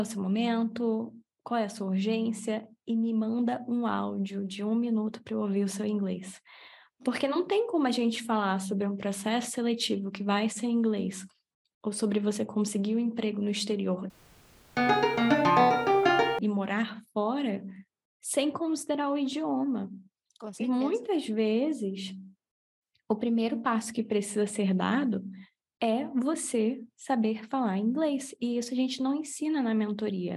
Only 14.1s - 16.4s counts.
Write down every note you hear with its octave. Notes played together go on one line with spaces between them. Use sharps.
B3
G#4
A#4
A#3
D4
F3
B3
A#4
G4
F4
A#4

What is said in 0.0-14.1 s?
seu momento, qual é a sua urgência e me manda um áudio de um minuto para eu ouvir o seu inglês. Porque não tem como a gente falar sobre um processo seletivo que vai ser em inglês ou sobre você conseguir um emprego no exterior